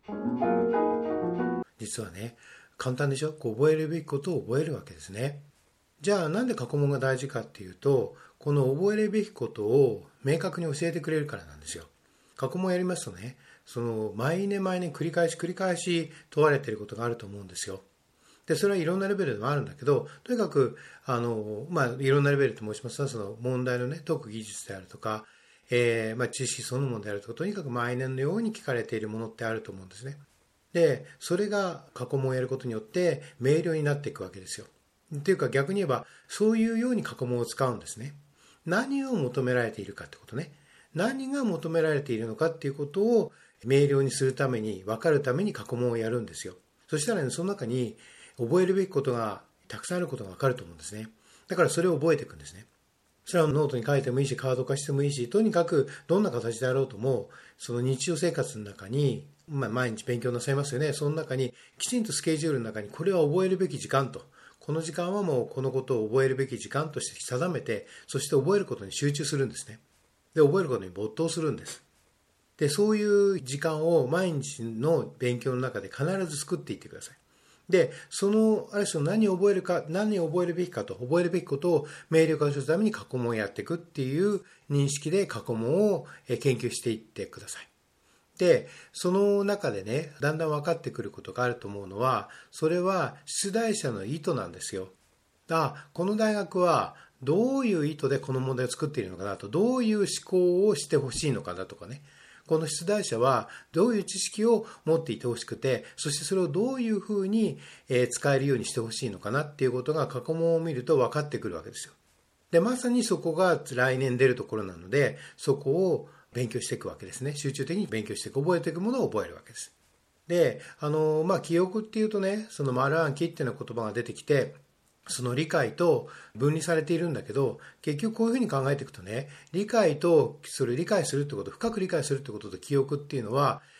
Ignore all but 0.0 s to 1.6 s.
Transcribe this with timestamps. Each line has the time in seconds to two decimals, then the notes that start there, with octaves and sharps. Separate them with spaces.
0.08 G#3 C#4
0.25 B2
0.40 F#3 A#3 F4 G#4
0.57 A#3
0.73 D#4 G#4 B4
0.89 A#3
1.05 D#4
1.10 F#4
1.22 F3
1.38 B3 F#4